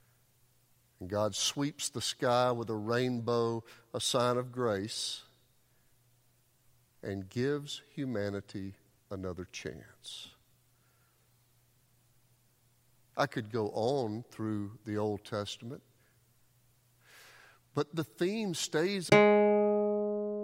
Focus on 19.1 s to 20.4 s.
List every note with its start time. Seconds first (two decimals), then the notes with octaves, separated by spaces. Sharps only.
19.12 G#3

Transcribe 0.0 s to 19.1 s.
And God sweeps the sky with a rainbow, a sign of grace, and gives humanity another chance. I could go on through the Old Testament, but the theme stays